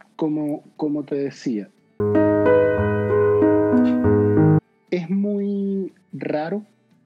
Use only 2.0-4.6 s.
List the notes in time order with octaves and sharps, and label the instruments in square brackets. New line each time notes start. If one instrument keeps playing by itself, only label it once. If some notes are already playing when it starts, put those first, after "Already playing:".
Already playing: [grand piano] G#2 G#3
D#4
B4
G#2
G#3
D#4
B3
G#2
D#3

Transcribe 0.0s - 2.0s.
Como, como te decía,